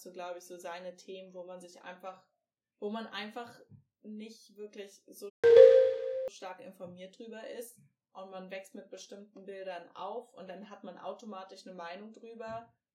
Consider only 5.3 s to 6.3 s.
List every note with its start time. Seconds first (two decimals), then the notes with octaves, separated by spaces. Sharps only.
5.44 A#4
5.50 A4
5.57 C5